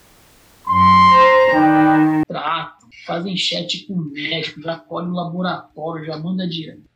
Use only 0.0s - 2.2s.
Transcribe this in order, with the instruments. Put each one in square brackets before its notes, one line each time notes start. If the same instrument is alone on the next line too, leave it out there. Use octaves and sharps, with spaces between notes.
[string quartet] F#2 [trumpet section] C6
[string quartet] C5 A#5
[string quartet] D#3 [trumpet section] B4 D5 G5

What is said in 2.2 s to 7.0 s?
tratam, fazem chat com o médico, já colhe no laboratório, já manda direto.